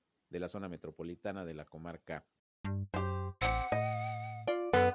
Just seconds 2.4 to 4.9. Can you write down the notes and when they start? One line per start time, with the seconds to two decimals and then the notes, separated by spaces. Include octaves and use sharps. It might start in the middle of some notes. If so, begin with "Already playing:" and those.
2.65 G2
2.94 F#2 G4 C5
3.42 A1 C4 G4 F#5
3.72 A2 D#5
4.47 F4 D5
4.73 F#2 B3 A4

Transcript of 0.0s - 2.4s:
la zona metropolitana de la comarca